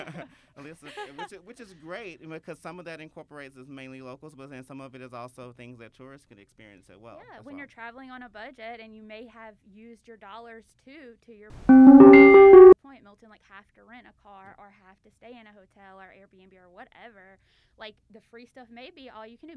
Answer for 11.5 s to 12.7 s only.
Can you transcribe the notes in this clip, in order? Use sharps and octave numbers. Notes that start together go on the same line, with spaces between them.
C4
C#4
G4
C7
G4
F#4